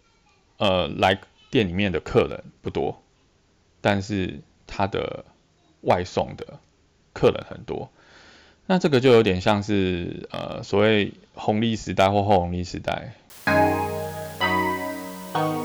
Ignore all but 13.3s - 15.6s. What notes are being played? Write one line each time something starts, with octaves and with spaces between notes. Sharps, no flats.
F#2 D#3 G#3 D#4 G#5
F#2 F#3 D#4 B5
G#2 D#3 B3 D#4 C#6